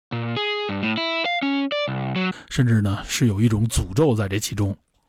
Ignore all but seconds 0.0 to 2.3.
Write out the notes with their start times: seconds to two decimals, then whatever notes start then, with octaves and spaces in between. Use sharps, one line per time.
0.12 A#2
0.36 G#4
0.69 G2
0.83 A2
0.97 E4
1.26 F5
1.43 C#4
1.72 D5
1.88 C2
2.16 F#3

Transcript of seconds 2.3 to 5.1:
甚至呢是有一种诅咒在这其中。